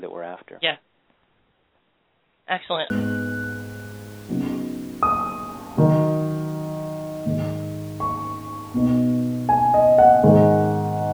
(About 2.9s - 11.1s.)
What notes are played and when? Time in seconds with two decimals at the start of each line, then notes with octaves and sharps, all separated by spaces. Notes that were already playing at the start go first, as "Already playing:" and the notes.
Already playing: G#2 G#3 B3 F#6
4.28 C#3 F#3 B3 D#4
5.03 D#6
5.77 D#3 F#3 D#4
7.26 G#2 D#3 G#3 D#4
8.00 C#6
8.74 B2 B3 D#4
9.49 G#5
9.74 D#5
9.98 F#5
10.23 G#2 D#3 G#3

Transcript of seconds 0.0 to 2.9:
that we're after Yeah. Excellent.